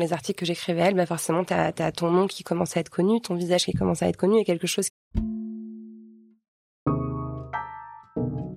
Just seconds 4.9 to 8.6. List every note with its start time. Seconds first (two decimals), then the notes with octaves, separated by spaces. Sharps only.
5.15 A3 F4
6.86 D#2 C3 G#4 C#6 D#6
7.53 A5 A#5 D6 E6 G6 B6
8.16 F1 B1 D3 D4 A#4
8.40 F#3